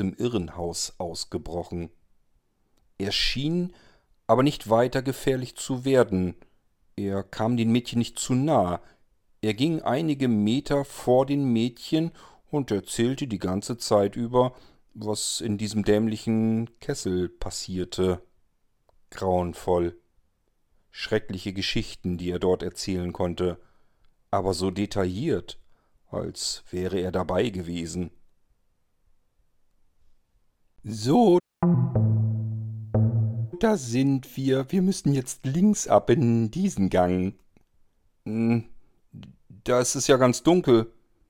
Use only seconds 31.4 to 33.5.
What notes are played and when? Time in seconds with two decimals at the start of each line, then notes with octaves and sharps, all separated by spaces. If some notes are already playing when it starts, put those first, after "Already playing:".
31.63 F3
31.74 B2
31.95 A2
32.94 A2
33.07 A#2
33.20 A2
33.32 A#2